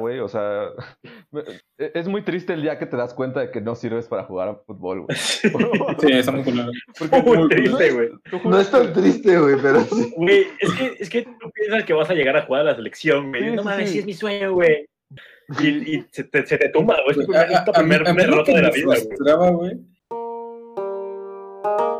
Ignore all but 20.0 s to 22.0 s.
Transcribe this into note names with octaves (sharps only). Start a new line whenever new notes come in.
A#3
G3
G#3
A#3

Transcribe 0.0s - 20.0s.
güey. O sea, e- es muy triste el día que te das cuenta de que no sirves para jugar a fútbol, güey. Sí, está muy culero. Muy triste, güey. No es tan triste, güey, pero sí. Güey, es que, es que tú piensas que vas a llegar a jugar a la selección, güey. Sí, no sí, mames, sí. es mi sueño, güey. Y, y se, te, se te tumba, güey. Es tu A- primer- derrota que de la me vida, güey,